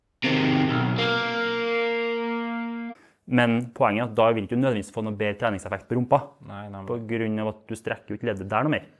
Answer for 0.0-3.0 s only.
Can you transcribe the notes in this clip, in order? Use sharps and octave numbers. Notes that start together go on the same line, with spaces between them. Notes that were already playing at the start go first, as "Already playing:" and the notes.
C3 D#3
B1
A#3